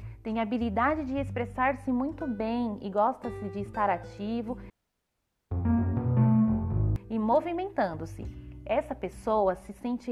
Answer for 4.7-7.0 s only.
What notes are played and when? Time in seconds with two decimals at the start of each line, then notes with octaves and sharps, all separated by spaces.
5.51 F2
5.65 A#3
5.78 F#2
5.97 B2
6.17 A3
6.48 F1
6.70 G#1